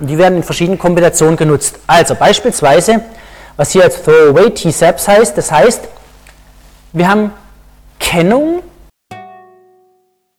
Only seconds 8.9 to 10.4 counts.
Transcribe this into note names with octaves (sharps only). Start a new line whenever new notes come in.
F#4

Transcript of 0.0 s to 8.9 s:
Die werden in verschiedenen Kombinationen genutzt. Also beispielsweise, was hier als Throwaway T-Saps heißt, das heißt, wir haben Kennung,